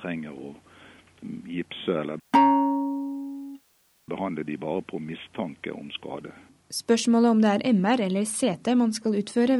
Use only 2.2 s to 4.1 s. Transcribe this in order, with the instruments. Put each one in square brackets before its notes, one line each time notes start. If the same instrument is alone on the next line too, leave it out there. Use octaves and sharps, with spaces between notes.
[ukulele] C#4 A#5